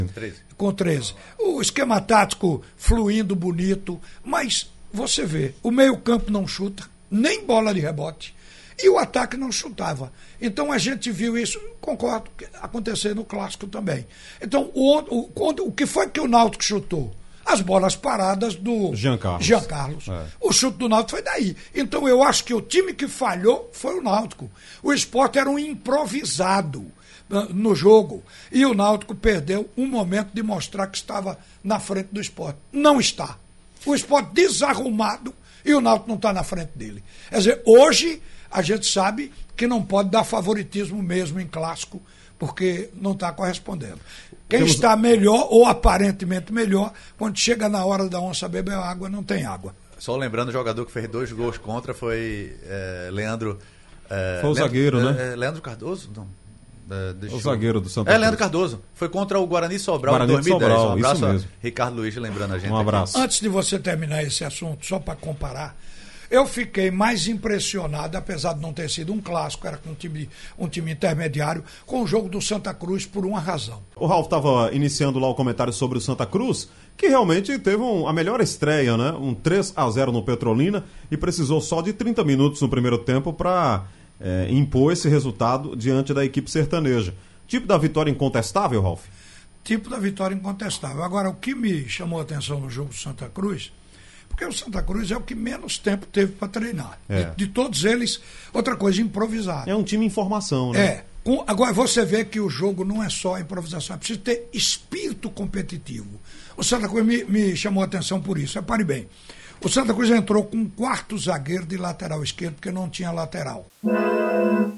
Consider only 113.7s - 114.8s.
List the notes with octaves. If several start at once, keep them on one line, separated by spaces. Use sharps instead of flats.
G#3 A3 F4 B4 C5 E7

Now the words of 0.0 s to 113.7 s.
13. com 13. O esquema tático fluindo bonito, mas você vê, o meio-campo não chuta, nem bola de rebote. E o ataque não chutava. Então a gente viu isso, concordo, acontecer no clássico também. Então, o, o, o que foi que o Náutico chutou? As bolas paradas do Jean Carlos. Jean Carlos. É. O chute do Náutico foi daí. Então eu acho que o time que falhou foi o Náutico. O esporte era um improvisado ah, no jogo. E o Náutico perdeu um momento de mostrar que estava na frente do esporte. Não está. O esporte desarrumado e o Náutico não está na frente dele. Quer dizer, hoje a gente sabe que não pode dar favoritismo mesmo em clássico, porque não está correspondendo. Quem Temos- está melhor, ou aparentemente melhor, quando chega na hora da onça beber água, não tem água. Só lembrando, o jogador que fez dois gols contra foi é, Leandro. é, Foi o Leandro- zagueiro, né? é, Leandro Cardoso? Não. É, O zagueiro do Santa É. Leandro Cardoso. Foi contra o Guarani Sobral Guarani em de 2010. Sobral, um abraço isso mesmo. Ricardo Luiz lembrando a gente. Um aqui. abraço. Antes de você terminar esse assunto, só para comparar, eu fiquei mais impressionado, apesar de não ter sido um clássico, era com um time, um time intermediário, com o jogo do Santa Cruz por uma razão. O Ralf estava iniciando lá o comentário sobre o Santa Cruz, que realmente teve um- a melhor estreia, né? Um 3 a 0 no Petrolina e precisou só de 30 minutos no primeiro tempo para impor esse resultado diante da equipe sertaneja. Tipo da vitória incontestável, Ralf? Tipo da vitória incontestável. Agora, o que me chamou a atenção no jogo do Santa Cruz, porque o Santa Cruz é o que menos tempo teve para treinar. É. De, de todos eles, outra coisa, improvisado. É um time em formação, né? É. Com- agora, você vê que o jogo não é só improvisação, é preciso ter espírito competitivo. O Santa Cruz me, me chamou a atenção por isso. Repare bem. O Santa Cruz entrou com um quarto zagueiro de lateral esquerdo, porque não tinha lateral.